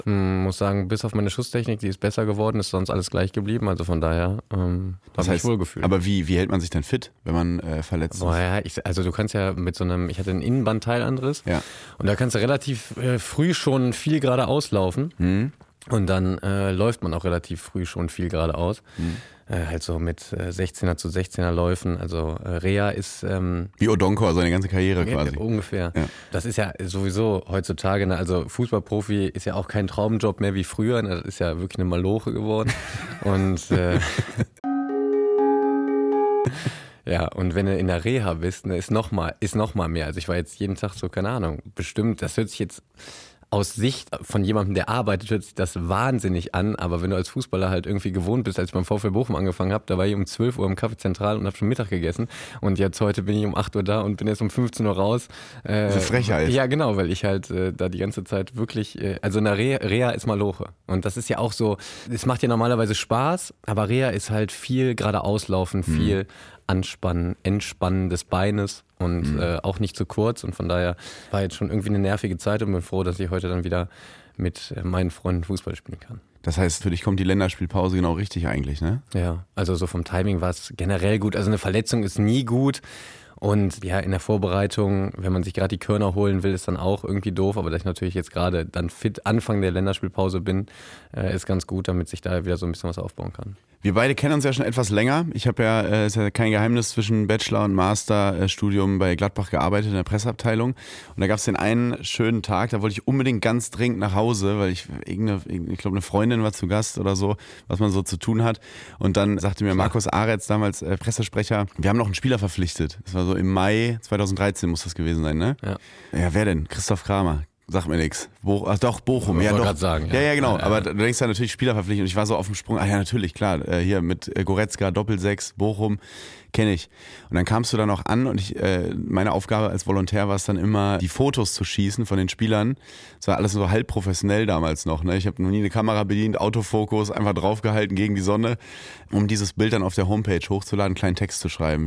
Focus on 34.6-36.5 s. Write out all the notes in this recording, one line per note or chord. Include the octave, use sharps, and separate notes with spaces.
C#4 F#5
G#4
G#4
C#4 G#5
C#4
G#4
G#4 G#5